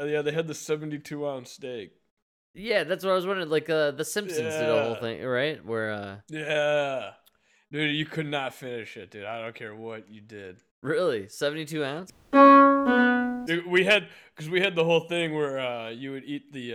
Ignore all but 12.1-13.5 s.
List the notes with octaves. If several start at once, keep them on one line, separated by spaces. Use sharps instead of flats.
C#4
B3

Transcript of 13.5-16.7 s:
Dude, we had because we had the whole thing where uh, you would eat the